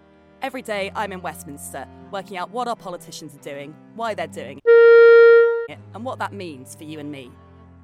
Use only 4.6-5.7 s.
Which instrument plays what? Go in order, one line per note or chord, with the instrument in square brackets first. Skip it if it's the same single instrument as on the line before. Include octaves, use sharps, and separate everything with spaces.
[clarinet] A#4